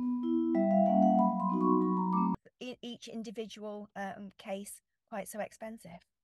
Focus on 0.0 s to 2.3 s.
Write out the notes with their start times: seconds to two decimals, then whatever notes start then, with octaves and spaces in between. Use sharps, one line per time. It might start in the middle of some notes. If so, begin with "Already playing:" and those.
Already playing: B3
0.23 E4
0.55 G3 E5
0.71 F5
0.86 A#3 C#4 F#5
1.02 F#5
1.19 F#3 B5
1.40 C6
1.50 B3 D#4 F#4
1.61 C#6
1.81 F#3 B5
1.97 A#5
2.13 A3 C4 D6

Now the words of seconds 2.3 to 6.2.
each individual um, case quite so expensive.